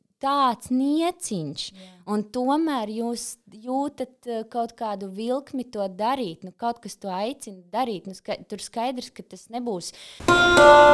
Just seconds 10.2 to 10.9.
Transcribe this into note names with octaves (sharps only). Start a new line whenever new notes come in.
F4
D4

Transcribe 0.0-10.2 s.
tāds nieciņš. Yeah. Un tomēr jūs jūtat uh, kaut kādu vilkli to darīt, nu, kaut kas to aicina darīt. Nu, ska tur skaidrs, ka tas nebūs.